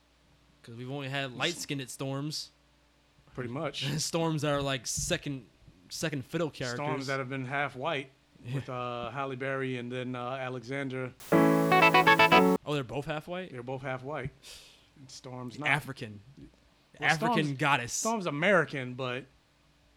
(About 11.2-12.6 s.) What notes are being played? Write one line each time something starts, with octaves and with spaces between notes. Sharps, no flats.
E3 A3 C#4 E4
F#4
E4 A4
F#4 B4
A4 C#5
E4 A4
F#3 B3 C#4 E4 A4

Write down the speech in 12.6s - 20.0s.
Oh, they're both half white. They're both half white. And Storm's not African. Well, African Storm's- goddess. Storm's American, but